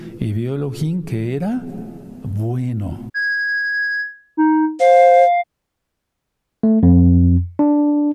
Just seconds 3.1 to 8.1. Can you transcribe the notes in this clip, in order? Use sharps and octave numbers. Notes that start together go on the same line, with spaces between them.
G#6
D#4
C5 F5
A3
F2
D4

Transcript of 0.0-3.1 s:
Y vio Elohim que era bueno.